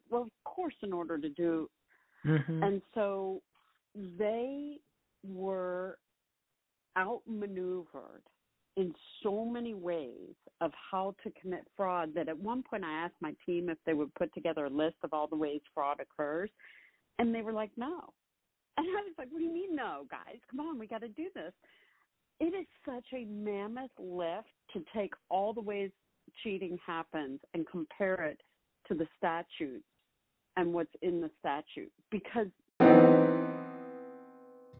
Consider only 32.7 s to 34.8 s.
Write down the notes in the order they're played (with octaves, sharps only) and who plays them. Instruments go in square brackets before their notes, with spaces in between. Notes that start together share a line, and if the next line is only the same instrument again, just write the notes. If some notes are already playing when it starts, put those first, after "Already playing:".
[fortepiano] E3 B3 C4 D#4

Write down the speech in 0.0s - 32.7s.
Well, of course, in order to do, Mm-hmm. and so they were outmaneuvered in so many ways of how to commit fraud that at one point I asked my team if they would put together a list of all the ways fraud occurs, and they were like, no. And I was like, what do you mean no, guys? Come on, we got to do this. It is such a mammoth lift to take all the ways cheating happens and compare it to the statute and what's in the statute because